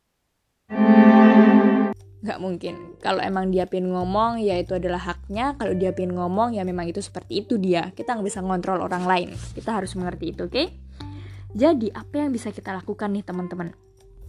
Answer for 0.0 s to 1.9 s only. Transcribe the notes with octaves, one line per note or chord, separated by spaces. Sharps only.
G#3 A3 C4 G4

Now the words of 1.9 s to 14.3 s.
Nggak mungkin. Kalau emang dia pin ngomong ya itu adalah haknya. Kalau dia pin ngomong ya memang itu seperti itu dia. Kita nggak bisa ngontrol orang lain. Kita harus mengerti itu oke? Okay? jadi apa yang bisa kita lakukan nih teman-teman?